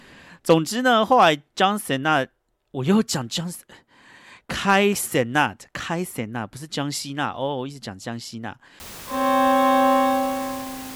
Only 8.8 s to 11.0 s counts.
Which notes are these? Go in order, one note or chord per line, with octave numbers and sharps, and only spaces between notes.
C4 C#5